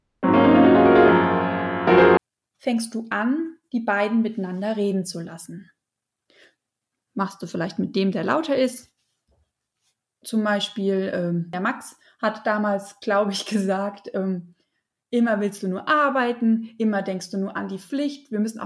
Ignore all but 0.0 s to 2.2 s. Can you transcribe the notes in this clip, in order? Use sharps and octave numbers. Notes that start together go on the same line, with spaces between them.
G#2 F#3 C4
A#3 C#4
C4 D#4
C#4 F4
D#4 F#4
F4 G#4
F#4 A#4
F4 G#4
F#2 F3
F#2 F3 F#4 A#4
G#4 C5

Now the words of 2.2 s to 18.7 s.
fängst du an, die beiden miteinander reden zu lassen machst du vielleicht mit dem, der lauter ist. Zum Beispiel, ähm, der Max hat damals, glaube ich, gesagt, ähm, immer willst du nur arbeiten, immer denkst du nur an die Pflicht, wir müssen auch